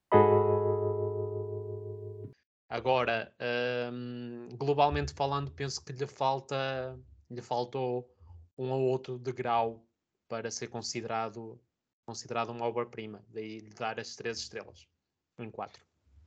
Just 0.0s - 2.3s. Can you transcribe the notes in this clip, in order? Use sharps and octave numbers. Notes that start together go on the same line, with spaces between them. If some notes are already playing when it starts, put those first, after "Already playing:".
G#2 F#4 G#4 A4 D#5 B5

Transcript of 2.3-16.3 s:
Agora, hum, globalmente falando, penso que lhe falta, lhe faltou um ou outro degrau para ser considerado, considerado uma obra-prima. Daí lhe dar as três estrelas em quatro.